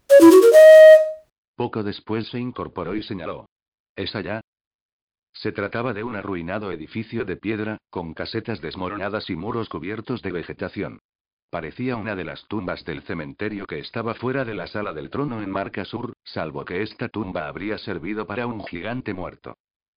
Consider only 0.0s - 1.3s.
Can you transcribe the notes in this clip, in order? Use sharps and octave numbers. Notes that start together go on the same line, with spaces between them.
C#5
E4
F#4
A#4
D#5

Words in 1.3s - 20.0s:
Poco después se incorporó y señaló. ¿Es allá? Se trataba de un arruinado edificio de piedra, con casetas desmoronadas y muros cubiertos de vegetación. Parecía una de las tumbas del cementerio que estaba fuera de la sala del trono en Marca Sur, salvo que esta tumba habría servido para un gigante muerto.